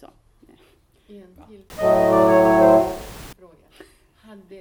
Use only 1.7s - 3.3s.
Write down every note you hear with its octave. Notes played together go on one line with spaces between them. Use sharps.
A2 F#3 A3 D#5
D#5
D5
C#5
C#5
C5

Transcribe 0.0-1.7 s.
så. En till